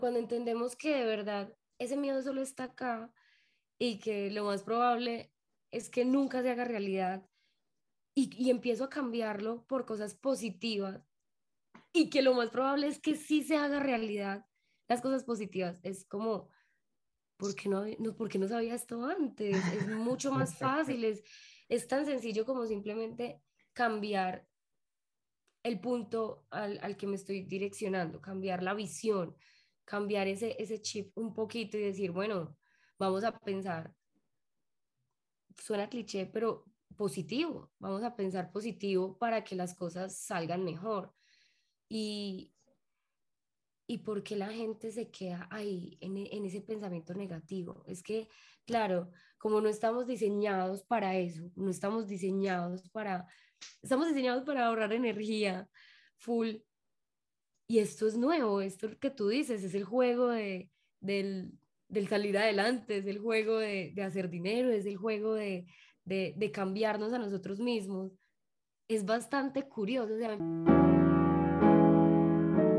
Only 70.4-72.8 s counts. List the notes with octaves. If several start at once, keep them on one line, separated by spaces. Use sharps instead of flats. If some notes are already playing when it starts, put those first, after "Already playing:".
Already playing: E3 E4
E2 C#3 F#3 C#4 E4
E3 G#3 C#4 E4 B4
F#3 A3 D#4 A4 D#5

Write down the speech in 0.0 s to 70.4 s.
cuando entendemos que de verdad ese miedo solo está acá y que lo más probable es que nunca se haga realidad y, y empiezo a cambiarlo por cosas positivas, y que lo más probable es que sí se haga realidad las cosas positivas. Es como, ¿por qué no, no, ¿por no sabía esto antes? Es mucho más fácil, es, es tan sencillo como simplemente cambiar el punto al, al, que me estoy direccionando, cambiar la visión, cambiar ese, ese chip un poquito y decir, bueno, vamos a pensar, suena cliché, pero positivo, vamos a pensar positivo para que las cosas salgan mejor y, y por qué la gente se queda ahí en, en, ese pensamiento negativo. Es que, claro, como no estamos diseñados para eso, no estamos diseñados para, estamos diseñados para ahorrar energía full. Y esto es nuevo, esto que tú dices, es el juego de, del, del salir adelante, es el juego de, de hacer dinero, es el juego de, de, de cambiarnos a nosotros mismos es bastante curioso, o sea, me